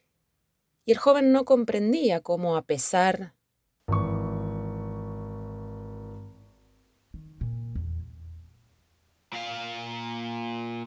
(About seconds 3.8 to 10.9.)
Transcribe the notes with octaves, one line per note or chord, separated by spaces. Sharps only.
G#1 E3 C#6
D#3
A#2
E2
A#2 F5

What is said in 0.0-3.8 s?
Y el joven no comprendía cómo a pesar